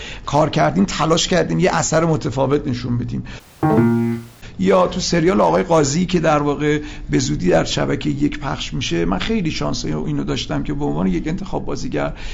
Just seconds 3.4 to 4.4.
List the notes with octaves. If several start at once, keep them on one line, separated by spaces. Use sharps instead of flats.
D#3
A3
A#2